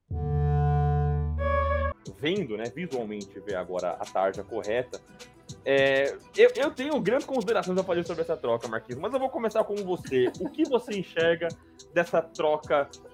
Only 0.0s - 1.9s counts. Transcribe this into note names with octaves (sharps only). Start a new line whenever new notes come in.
D#2 D3
C#5 D5